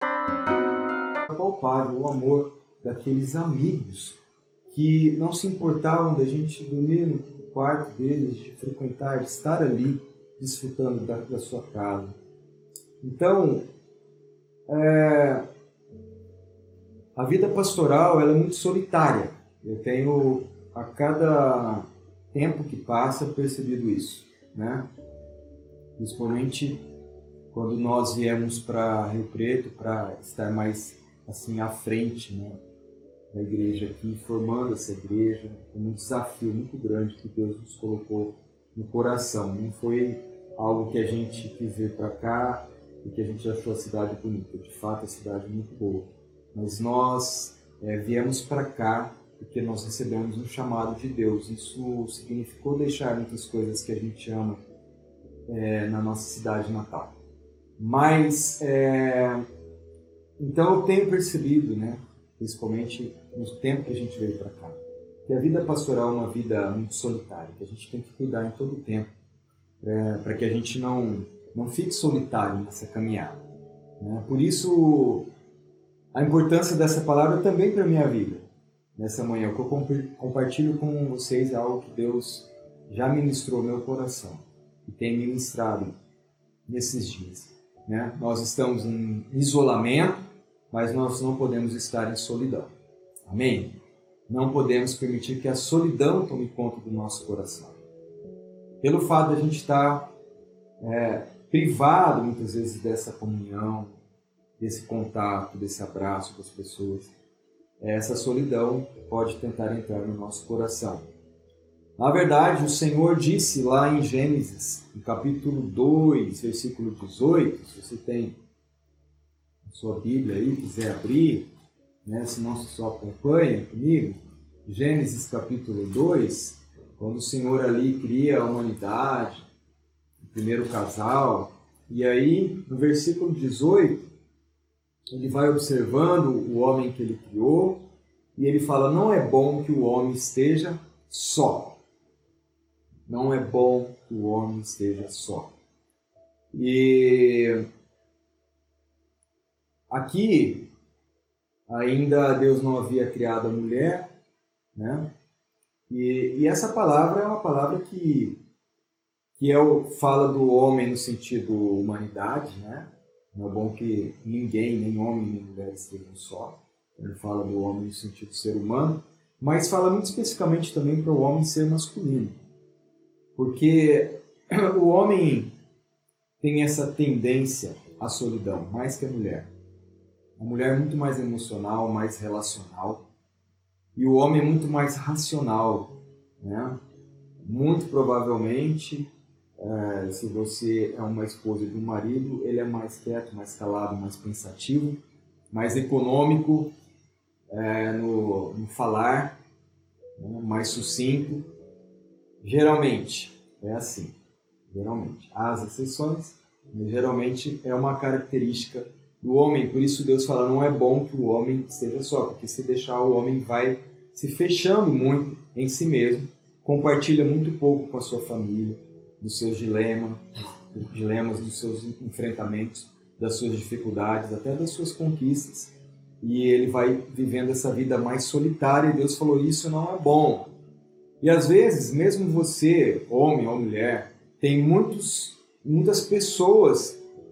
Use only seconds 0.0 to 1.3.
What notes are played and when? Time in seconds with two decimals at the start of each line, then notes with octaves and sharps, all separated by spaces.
0.01 C4 D4 B5
0.28 C#4
0.46 B3 C4 D#4 F#4 F#5 E6
0.89 F5
1.15 D4 D5